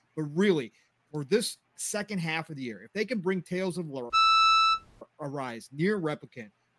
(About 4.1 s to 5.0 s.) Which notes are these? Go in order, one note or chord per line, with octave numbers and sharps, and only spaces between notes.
E6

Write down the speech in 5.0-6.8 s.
Arise, NieR Replicant,